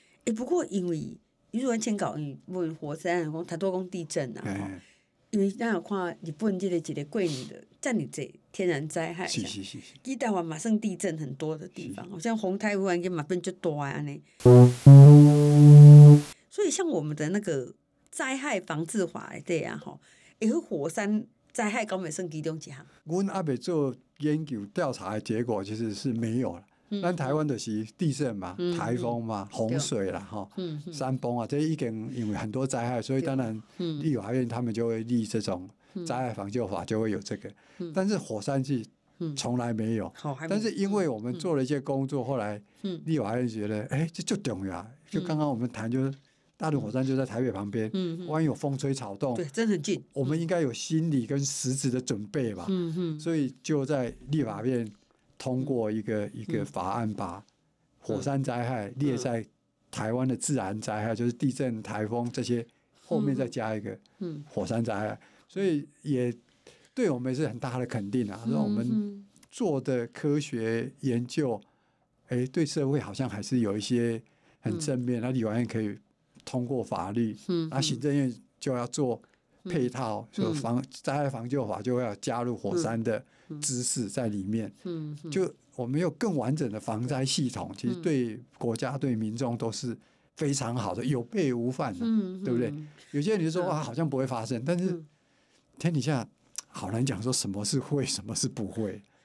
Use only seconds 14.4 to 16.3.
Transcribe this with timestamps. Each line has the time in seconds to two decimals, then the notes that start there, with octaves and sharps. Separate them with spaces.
14.45 B2
14.87 C#3
15.06 D3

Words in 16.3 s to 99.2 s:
所以像我们的那个灾害防治法对啊哈，也和火山。灾害高美算其中一项。阮阿伯做研究调查的结果其实是没有了。咱、嗯、台湾的是地震嘛、嗯、台风嘛、嗯、洪水啦、哈、嗯、山崩啊，这一点因为很多灾害，所以当然立法院他们就会立这种灾害防救法，就会有这个。嗯、但是火山是从来没有。嗯、但是因为我们做了一些工作，后来立法院觉得，哎，这就重要。就刚刚我们谈就是。大屯火山就在台北旁边，嗯，万一有风吹草动，对，真的很近。我们应该有心理跟实质的准备吧。所以就在立法院通过一个一个法案，把火山灾害列在台湾的自然灾害，就是地震、台风这些后面再加一个，嗯，火山灾害。所以也对我们也是很大的肯定啊，让我们做的科学研究，哎，对社会好像还是有一些很正面，那立法院可以。通过法律，那行政院就要做配套，就防灾害防救法就要加入火山的知识在里面。就我们有更完整的防灾系统，其实对国家对民众都是非常好的，有备无患的，对不对？有些人就说哇，好像不会发生，但是天底下好难讲，说什么是会，什么是不会，